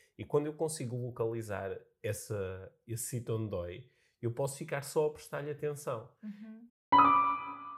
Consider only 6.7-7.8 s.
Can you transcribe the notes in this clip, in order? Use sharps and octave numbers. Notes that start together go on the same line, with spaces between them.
B5
D#6
D6